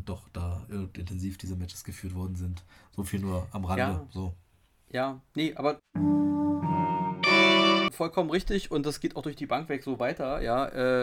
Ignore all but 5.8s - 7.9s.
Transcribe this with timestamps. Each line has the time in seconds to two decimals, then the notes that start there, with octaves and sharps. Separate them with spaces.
5.95 F#2 E3 G3 D4
6.62 F#2 D3 E3 F3 A#5
7.24 G3 E4 F#4 C#5 D5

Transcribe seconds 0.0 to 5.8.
doch da intensiv diese Matches geführt worden sind. So viel nur am Rande. Ja. So. Ja, nee, aber